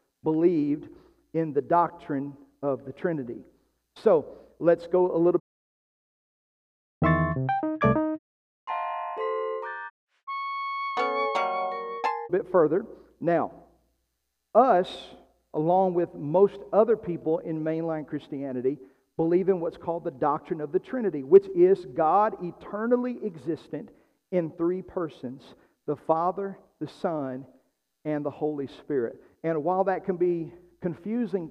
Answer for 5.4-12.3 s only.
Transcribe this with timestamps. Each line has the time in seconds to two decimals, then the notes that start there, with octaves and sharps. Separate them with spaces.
7.02 E2 D#3 E5 C6 C#6 A6
7.36 C3
7.49 G5
7.63 D#4
7.81 C2 A3 D5 D6 G#6
7.96 D#4
8.67 D#5 F5 F#5 A5 A#5 C6
9.17 F#4 A4 C5 C6 B6
9.62 A#5 D6 F#6 G6 A6
10.27 C#6
10.97 B3 C#4 A4 C#5 G#5
11.35 F#3 G3 A#3 C#5 D#5 F#5
11.72 A#4
12.04 G#5 A5 C6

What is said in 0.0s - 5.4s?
believed in the doctrine of the Trinity. So let's go a little